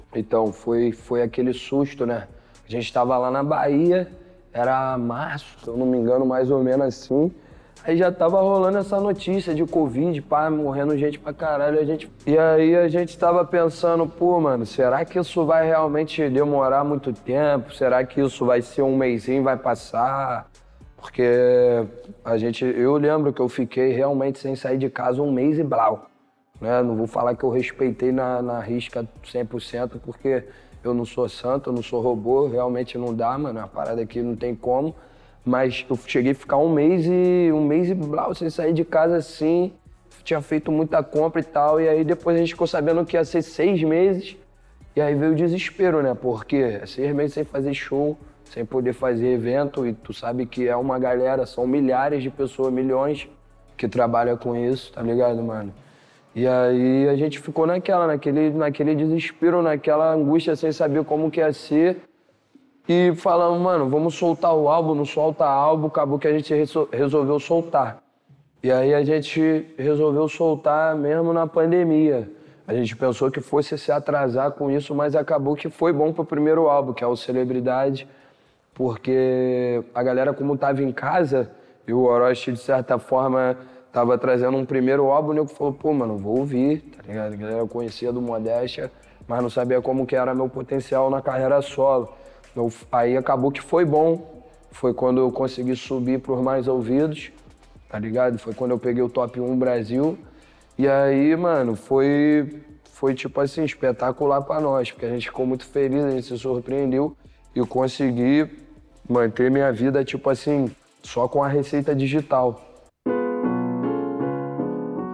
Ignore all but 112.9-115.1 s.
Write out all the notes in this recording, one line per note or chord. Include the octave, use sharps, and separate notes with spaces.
G#3 B3 F4 B4
B2 F#3 B3 F4 B4
G#3 C#4 F4 A4
C#3 G#3 C#4 F4 B4
F3 G#3 B3 D4
F#3 B3 F#4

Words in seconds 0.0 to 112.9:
Então, foi, foi aquele susto, né? A gente estava lá na Bahia, era março, se eu não me engano, mais ou menos assim. Aí já tava rolando essa notícia de Covid, pá, morrendo gente pra caralho. A gente... E aí a gente tava pensando, pô, mano, será que isso vai realmente demorar muito tempo? Será que isso vai ser um mêsinho, vai passar? Porque a gente, eu lembro que eu fiquei realmente sem sair de casa um mês e blau. Né? Não vou falar que eu respeitei na, na risca 100%, porque eu não sou santo, eu não sou robô, realmente não dá, mano. A parada aqui não tem como. Mas eu cheguei a ficar um mês e um mês e blau sem sair de casa assim. Tinha feito muita compra e tal. E aí depois a gente ficou sabendo que ia ser seis meses. E aí veio o desespero, né? Porque seis meses sem fazer show sem poder fazer evento e tu sabe que é uma galera, são milhares de pessoas, milhões que trabalham com isso, tá ligado, mano? E aí a gente ficou naquela, naquele, naquele desespero, naquela angústia sem saber como que ia ser. E falamos, mano, vamos soltar o álbum, não solta álbum, acabou que a gente resolveu soltar. E aí a gente resolveu soltar mesmo na pandemia. A gente pensou que fosse se atrasar com isso, mas acabou que foi bom pro primeiro álbum, que é o Celebridade porque a galera, como estava em casa, e o Orochi, de certa forma, estava trazendo um primeiro álbum, o nego falou, pô, mano, vou ouvir, tá ligado? A galera conhecia do Modéstia, mas não sabia como que era meu potencial na carreira solo. Aí acabou que foi bom, foi quando eu consegui subir para os mais ouvidos, tá ligado? Foi quando eu peguei o top 1 Brasil. E aí, mano, foi, foi tipo assim, espetacular para nós, porque a gente ficou muito feliz, a gente se surpreendeu e consegui manter minha vida, tipo assim, só com a receita digital,